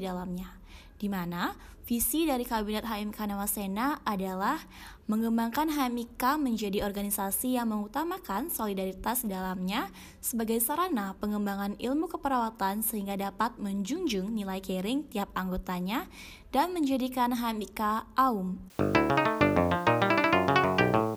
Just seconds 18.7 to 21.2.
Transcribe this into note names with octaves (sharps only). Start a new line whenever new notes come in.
G1
D2 E4
C#3
D#4
A3
G1 D4
F2
F3
A#2 D#4
G3
E4
D4
E4
F#2 F4
C#3
F#4
F#2
B1 G4
A2